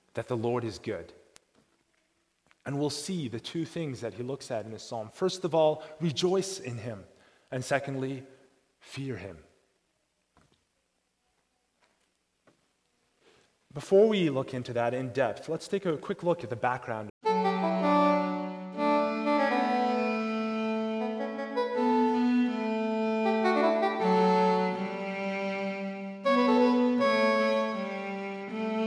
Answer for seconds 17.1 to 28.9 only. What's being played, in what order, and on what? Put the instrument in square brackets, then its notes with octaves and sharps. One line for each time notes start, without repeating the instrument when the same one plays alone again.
[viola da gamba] F#3 [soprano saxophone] A4
[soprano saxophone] G4
E4
D4
[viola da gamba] A3 [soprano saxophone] D4
[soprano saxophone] D4
C#4
B3
B3
C#4
C#4
B4
[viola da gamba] B3 [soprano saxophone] A4
[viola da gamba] B3
A3
[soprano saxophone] G4
F#4
D4
E4
G4
[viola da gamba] F#3 [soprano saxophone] A4
[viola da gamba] G3
[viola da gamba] B3 [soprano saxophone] C#5
[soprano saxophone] B4
A4
B4
[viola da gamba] A3 [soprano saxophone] C#5
[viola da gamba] A3
G3
A3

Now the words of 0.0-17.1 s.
that the Lord is good. And we'll see the two things that he looks at in this psalm. First of all, rejoice in him. And secondly, fear him. Before we look into that in depth, let's take a quick look at the background